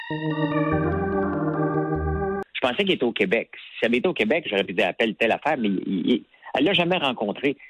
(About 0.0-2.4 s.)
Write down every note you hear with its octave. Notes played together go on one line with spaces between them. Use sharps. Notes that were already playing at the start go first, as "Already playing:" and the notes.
Already playing: A#5
D#3
D4 A#5
D#3 D5
F2 G4
F4
G3 G4
D4
F4
D#3
D4 G4
D#3
D#2
G3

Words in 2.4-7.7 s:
Je pensais qu'il était au Québec. Si elle était au Québec, j'aurais pu dire appelle telle affaire, mais il, elle l'a jamais rencontré.